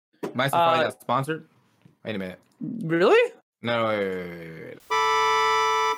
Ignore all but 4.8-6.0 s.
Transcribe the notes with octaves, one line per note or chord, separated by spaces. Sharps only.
A4 B5 D6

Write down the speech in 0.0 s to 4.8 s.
Meister uh, probably got sponsored. Wait a minute. Really? No, wait, wait, wait.